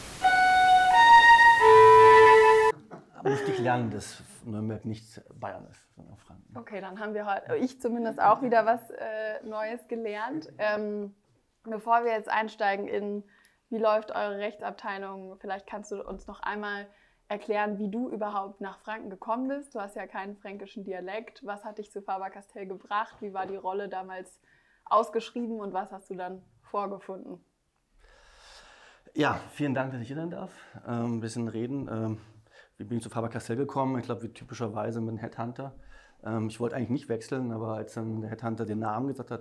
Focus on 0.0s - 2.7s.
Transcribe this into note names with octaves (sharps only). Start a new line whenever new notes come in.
F#5
A#5
A4 B5